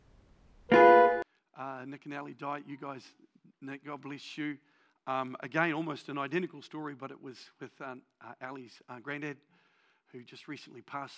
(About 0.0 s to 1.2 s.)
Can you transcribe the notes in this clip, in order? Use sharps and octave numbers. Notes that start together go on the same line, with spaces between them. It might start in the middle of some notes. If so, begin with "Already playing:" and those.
A#3 F4 G#4 B4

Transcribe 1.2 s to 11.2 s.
uh, Nick and Ali died. You guys, Nick, God bless you. Um, again, almost an identical story, but it was with um, uh, Ali's uh, granddad who just recently passed.